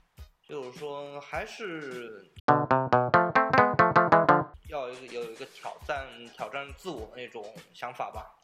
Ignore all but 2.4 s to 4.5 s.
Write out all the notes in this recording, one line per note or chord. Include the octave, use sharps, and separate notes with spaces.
B2 D3
C3
B2
F3 A3
A3 C4
C4
G#3 B3
F3 A3
F3 A3
E3 G#3
D3 F3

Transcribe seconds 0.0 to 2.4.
就是说还是